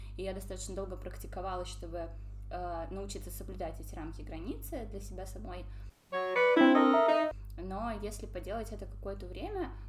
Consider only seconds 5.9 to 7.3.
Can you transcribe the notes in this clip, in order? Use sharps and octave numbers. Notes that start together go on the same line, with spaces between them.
F#3 C#5
B4 D5 C#7
C4 D4 E4
A4 A#4 D#5
E5 A#5
D#4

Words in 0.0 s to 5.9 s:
И я достаточно долго практиковалась, чтобы э, научиться соблюдать эти рамки границы для себя самой.